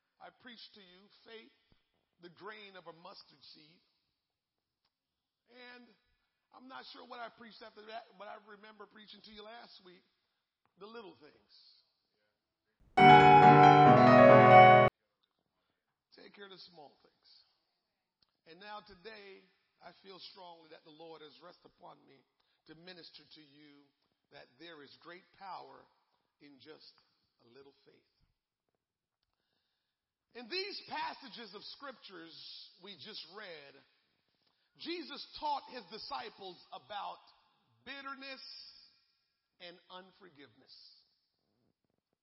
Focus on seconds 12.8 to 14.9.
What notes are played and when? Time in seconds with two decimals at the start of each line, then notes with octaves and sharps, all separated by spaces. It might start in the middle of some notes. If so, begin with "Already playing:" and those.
12.97 D3 G3 A#3 F#5
13.09 G#5
13.20 G#5
13.31 G#5
13.41 D3 G3 A#3 G#5
13.63 G5
13.86 B2 G#3 B3
13.97 E5
14.07 D#5
14.18 C#5
14.29 B2 G#3 B3
14.40 C#5
14.51 F#5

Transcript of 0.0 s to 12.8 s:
I preached to you faith, the grain of a mustard seed. And I'm not sure what I preached after that, but I remember preaching to you last week the little things.